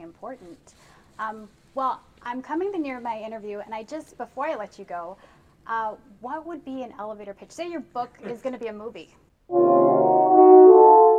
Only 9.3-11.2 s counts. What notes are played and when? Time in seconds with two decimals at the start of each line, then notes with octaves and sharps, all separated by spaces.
9.52 C3 D#3 A#3 C#4 F4
9.90 D#4 F#4
10.28 D#4 F#4
10.66 F4 A4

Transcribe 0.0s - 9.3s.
important. Um, well, I'm coming to near my interview, and I just before I let you go, uh, what would be an elevator pitch? Say your book is going to be a movie,